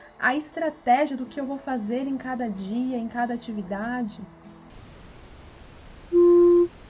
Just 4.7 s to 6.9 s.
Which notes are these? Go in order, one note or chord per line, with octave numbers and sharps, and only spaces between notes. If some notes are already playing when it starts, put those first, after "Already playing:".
F4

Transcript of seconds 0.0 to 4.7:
a estratégia do que eu vou fazer em cada dia, em cada atividade.